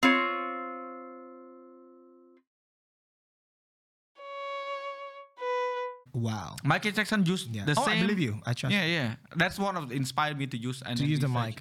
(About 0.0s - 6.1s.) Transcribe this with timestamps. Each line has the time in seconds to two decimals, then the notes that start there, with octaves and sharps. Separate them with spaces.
0.03 C4 F4 C#5
4.22 C#5
5.39 B4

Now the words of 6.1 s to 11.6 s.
Wow. Michael Jackson used Yeah. the Oh, I believe you. I trust Yeah, yeah. That's one of the inspired me to use and To use the research.